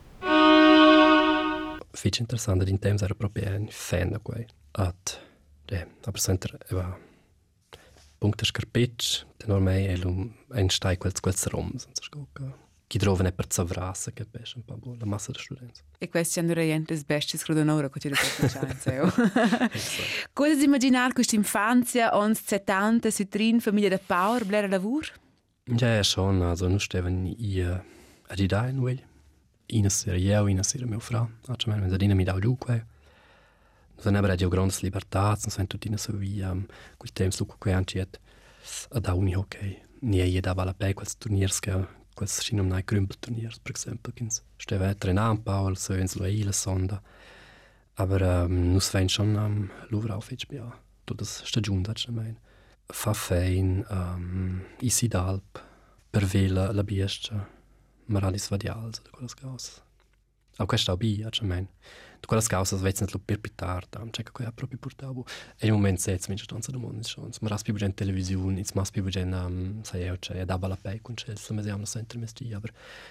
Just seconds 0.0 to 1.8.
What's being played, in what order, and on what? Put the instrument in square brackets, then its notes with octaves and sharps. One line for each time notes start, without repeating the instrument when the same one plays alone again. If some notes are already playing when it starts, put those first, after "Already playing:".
[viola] D#4 F#4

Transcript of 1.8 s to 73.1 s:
è fitch interessante, in temps era proprio un fan da quei. At, de, aber center, eva, scarpetch, den ormai è un ein stai quels quels rom, senza scoca. Chi trova ne per zavrassa che pesce un po' la massa di studenti. E questi hanno realmente le beste scrodonore che ci ricordiamo. Cosa immaginare questa infanzia, ons 70, su Trin, famiglia da Power, blera lavoro? Ja, ja, schon, also nu steven i uh, ad idea in uel. Ina sera io, ina sera mio fra. Also, wenn da mi dau giù quei. Non è radio grandes libertats, non sento tutti so via, um, quel temps lu quei anciet ad a uni hockey. Nie je dava la pe quels turniers che quels scinum nai grümpel turniers, per esempio, kins steve trenan Paul, so ins lo eile sonda. Aber um, nus ven schon am luvra auf HBA. Tu das stagiun da ich mein. Fa fein, um, isi d'alp, per vela la biescia, maralis vadials, da quelles cose. Au questo bi, ich mein. Du quelles cose vets net lo per pitar, tam, c'è che ha proprio portavo. E in momento sez min stanza do mondo, schon. Ma raspi bugen television, its mas pi bugen um, sai io c'è da bala pe con c'è, se me siamo sempre mesti, aber